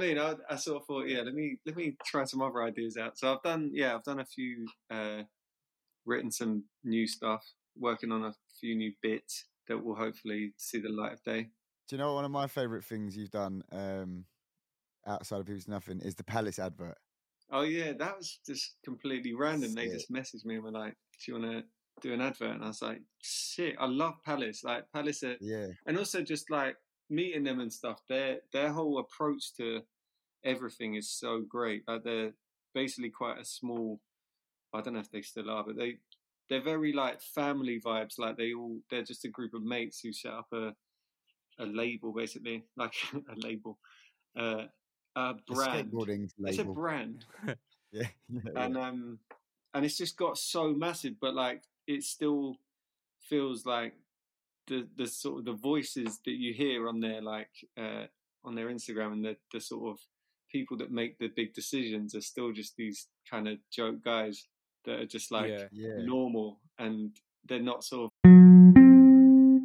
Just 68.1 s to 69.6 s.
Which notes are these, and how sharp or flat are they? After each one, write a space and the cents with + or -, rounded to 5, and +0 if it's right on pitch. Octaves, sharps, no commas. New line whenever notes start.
F#3 -30
C4 +15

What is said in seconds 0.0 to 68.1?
mean? I, I sort of thought, yeah, let me let me try some other ideas out. So I've done, yeah, I've done a few, uh, written some new stuff, working on a few new bits that will hopefully see the light of day. Do you know what one of my favorite things you've done um, outside of People Just Do Nothing is the Palace advert? Oh yeah, that was just completely random. They Sick. just messaged me and were like, "Do you want to do an advert?" And I was like, "Shit, I love Palace. Like Palace, are, Yeah, and also just like meeting them and stuff. Their their whole approach to everything is so great. Like they're basically quite a small. I don't know if they still are, but they they're very like family vibes. Like they all they're just a group of mates who set up a a label basically, like a label, uh, a brand. skateboarding It's a brand yeah, yeah, yeah. and um and it's just got so massive but like it still feels like the the sort of the voices that you hear on their like uh on their instagram and the the sort of people that make the big decisions are still just these kind of joke guys that are just like yeah. yeah. normal and they're not sort